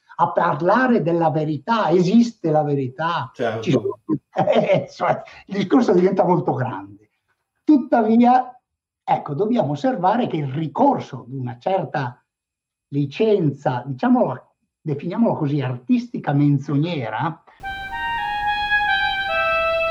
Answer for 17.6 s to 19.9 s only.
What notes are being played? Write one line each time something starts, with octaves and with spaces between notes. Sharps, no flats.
G5
A#5
G#5
G#5
G5
E5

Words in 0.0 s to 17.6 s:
a parlare della verità, esiste la verità, certo. sono, eh, cioè, il discorso diventa molto grande. Tuttavia, ecco, dobbiamo osservare che il ricorso di una certa licenza, diciamolo, definiamolo così, artistica menzognera,